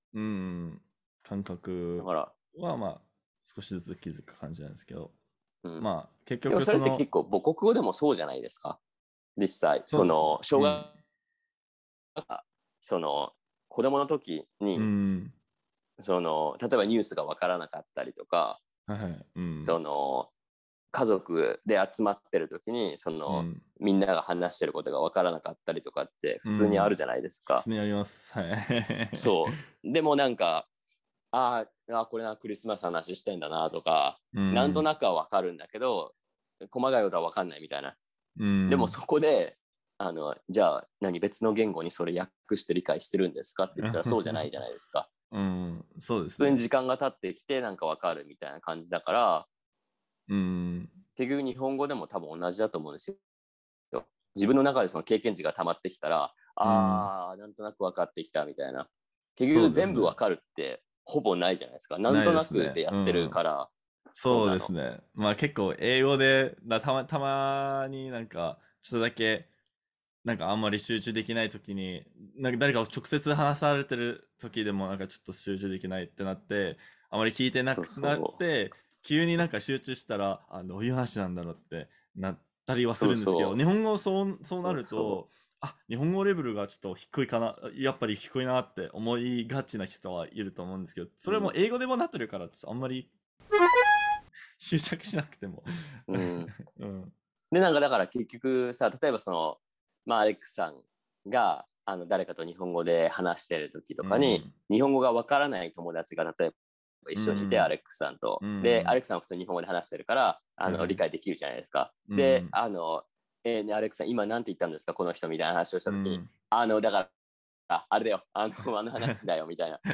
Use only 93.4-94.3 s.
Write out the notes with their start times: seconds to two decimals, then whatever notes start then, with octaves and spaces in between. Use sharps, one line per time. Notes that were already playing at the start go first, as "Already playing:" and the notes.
93.51 G#4
93.59 F4
93.67 B5
93.74 B4
93.82 G#5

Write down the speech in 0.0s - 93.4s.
うん。感覚はまあ、少しずつ気づく感じなんですけど、うん。まあ、結局それって結構母国語でもそうじゃないですか。実際、その、小学、その、子供の時に、うん。その、例えばニュースがわからなかったりとか、はいはい。うん。その、家族で集まってる時に、その、うんみんなが話してることがわからなかったりとかって普通にあるじゃないですか。普通にあります。はい。そう。でもなんか、あーあー、これな、クリスマスの話してんだなとか、うん。なんとなくはわかるんだけど、細かいことはわかんないみたいな。うん、でもそこで、あの、じゃあ何別の言語にそれ訳して理解してるんですかって言ったらそうじゃないじゃないですか。うん、そうです普通にね。時間が経ってきてなんかわかるみたいな感じだから、うん。結局日本語でも多分同じだと思うんですよ。自分の中でその経験値が溜まってきたら、ああ、なんとなく分かってきたみたいな。結局全部分かるってほぼないじゃないですか。なんとなくでやってるから。そうですね。まあ結構英語で、だたま、たまになんか、ちょっとだけ、なんかあんまり集中できないときに、なんか誰かを直接話されてる時でもなんかちょっと集中できないってなって、あまり聞いてなくそうそうなって、急になんか集中したら、あ、どういう話なんだろうってなったりはするんですけど、そうそう日本語そう、そうなると、そうあ、日本語レベルがちょっと低いかな、やっぱり低いなって思いがちな人はいると思うんですけど、それも英語でもなってるから、ちょっとあんまり